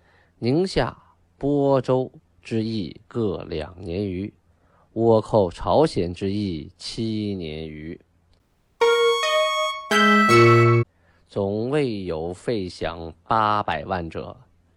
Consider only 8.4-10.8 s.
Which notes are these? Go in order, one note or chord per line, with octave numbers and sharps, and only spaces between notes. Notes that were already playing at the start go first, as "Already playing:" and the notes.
A#4 C#6
D#5
G#3 E5 G6
A#2 C#6 E6 C#7